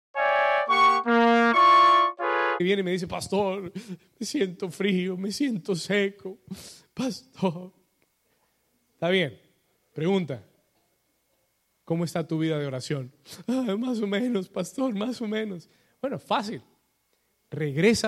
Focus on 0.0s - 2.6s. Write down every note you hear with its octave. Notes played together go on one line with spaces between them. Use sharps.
C#5 D5 E5 G5 G#5
A#3 G4 F#5 C#6
A#3
E4 F4 D5 C#6
F4 G#4 A4 B4 C#5 F5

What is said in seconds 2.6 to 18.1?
viene y me dice, pastor, me siento frío, me siento seco. Pastor. Está bien. Pregunta. ¿Cómo está tu vida de oración? Ah, más o menos, pastor, más o menos. Bueno, fácil. Regresa